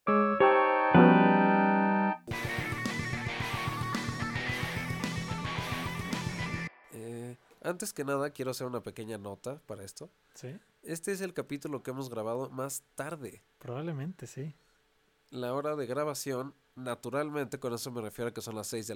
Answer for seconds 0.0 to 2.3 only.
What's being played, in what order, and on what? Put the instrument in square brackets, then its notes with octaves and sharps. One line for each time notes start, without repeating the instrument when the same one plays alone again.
[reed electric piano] G#3 D6 [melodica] C#5 E6
[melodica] D#4 G5 A5 [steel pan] G4 [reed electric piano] C5 C#6 E6 [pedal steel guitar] C#5
[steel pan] F3 B3 F#4 [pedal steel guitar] G3 B4 [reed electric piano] C#4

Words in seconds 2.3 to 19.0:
Eh, antes que nada, quiero hacer una pequeña nota para esto. ¿Sí? Este es el capítulo que hemos grabado más tarde. Probablemente, sí. La hora de grabación, naturalmente, con eso me refiero a que son las 6 de